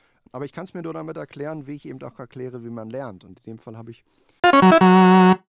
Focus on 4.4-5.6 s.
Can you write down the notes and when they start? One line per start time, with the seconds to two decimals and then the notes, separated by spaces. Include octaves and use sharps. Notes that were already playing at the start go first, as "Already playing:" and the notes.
4.44 F4
4.53 C#4
4.62 F#3
4.72 E4
4.81 F#3